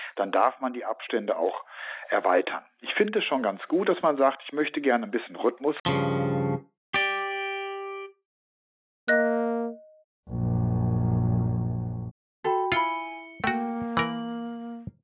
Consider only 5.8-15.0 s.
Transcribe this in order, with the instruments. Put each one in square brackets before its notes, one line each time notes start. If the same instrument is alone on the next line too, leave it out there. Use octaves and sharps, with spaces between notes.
[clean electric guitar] G2 C#3 F3
G4 D5
[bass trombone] A#3 [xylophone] D#5 F#6
[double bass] A#1 F#2
[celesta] F#4 G5 B5 [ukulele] A4
[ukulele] E4 B5 [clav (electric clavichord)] F4 [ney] G#5 [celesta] C#7 G7
[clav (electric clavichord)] A3 F#4 [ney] A#3 [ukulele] G5
[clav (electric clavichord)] E3 A#4 [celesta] F#7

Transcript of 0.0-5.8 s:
dann darf man die Abstände auch erweitern. Ich finde es schon ganz gut, dass man sagt, ich möchte gerne ein bisschen Rhythmus